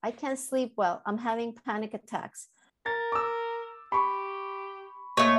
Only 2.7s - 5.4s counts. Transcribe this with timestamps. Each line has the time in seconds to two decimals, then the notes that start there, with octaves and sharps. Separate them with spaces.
2.86 A#4 A6
3.12 D6 E6
3.92 G4 B5 C#6
5.17 A#2 A3 C#5 D#5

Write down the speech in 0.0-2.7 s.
I can't sleep well. I'm having panic attacks.